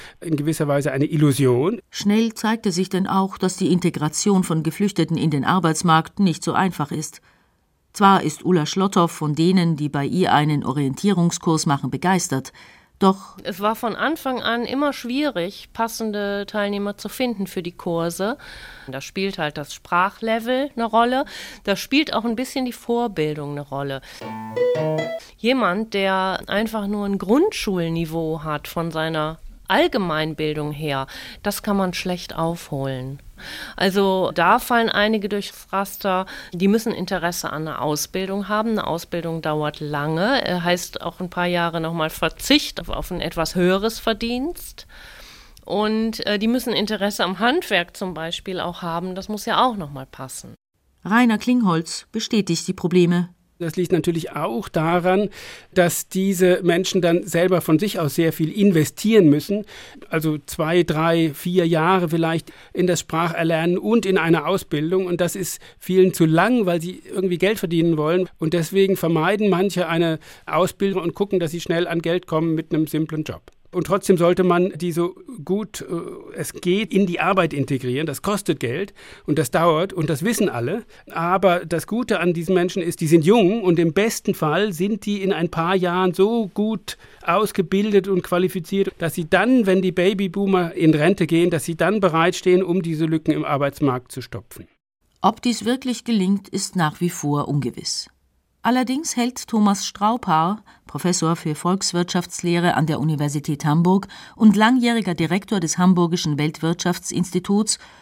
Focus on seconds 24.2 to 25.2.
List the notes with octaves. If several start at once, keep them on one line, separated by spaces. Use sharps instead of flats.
A2
B4
D#3
E5